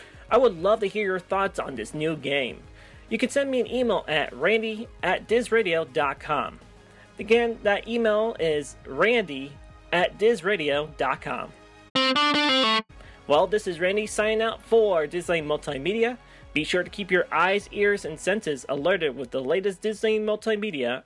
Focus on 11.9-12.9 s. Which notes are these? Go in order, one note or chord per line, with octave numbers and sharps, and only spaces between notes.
C4
D4
D4
C4
A3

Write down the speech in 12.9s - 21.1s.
Well, this is Randy signing out for Disney Multimedia. Be sure to keep your eyes, ears, and senses alerted with the latest Disney multimedia